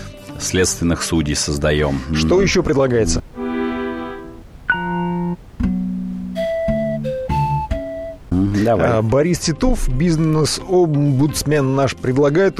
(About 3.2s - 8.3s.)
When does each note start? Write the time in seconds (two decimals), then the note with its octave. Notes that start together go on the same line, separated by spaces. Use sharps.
3.37 B3 E4 G4
4.70 F3 A#5 F#6
5.60 F#3 B3
6.36 E5
6.68 D3 A3
7.04 C5
7.29 C#2 D3 A5
7.71 C#4 E5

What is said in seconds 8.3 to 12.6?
Давай. А, Борис Титов, бизнес-омбудсмен наш, предлагает